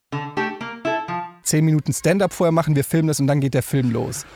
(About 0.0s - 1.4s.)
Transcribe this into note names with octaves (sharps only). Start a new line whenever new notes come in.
D3
A3 D4 G4
A#3
E4 A4
F3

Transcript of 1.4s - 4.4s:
10 Minuten Stand-up vorher machen? Wir filmen das und dann geht der Film los.